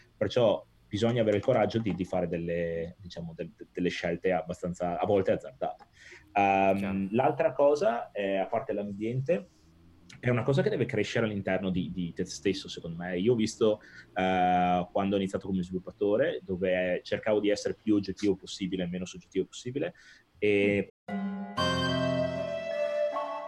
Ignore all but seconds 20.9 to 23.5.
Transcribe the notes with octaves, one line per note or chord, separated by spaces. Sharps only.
G3 G#3 C5 F5
F2 C3 F#4 C5 D#5 C6 C#6 G6
E5
A3 D5
D5 D#5
D4 F5 A5 C#6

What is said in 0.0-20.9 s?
Perciò bisogna avere il coraggio di, di fare delle, diciamo, de, de, delle, scelte abbastanza, a volte azzardate. Um, l'altra cosa, è, a parte l'ambiente, è una cosa che deve crescere all'interno di, di te stesso, secondo me. Io ho visto uh, quando ho iniziato come sviluppatore, dove cercavo di essere più oggettivo possibile e meno soggettivo possibile, e mm.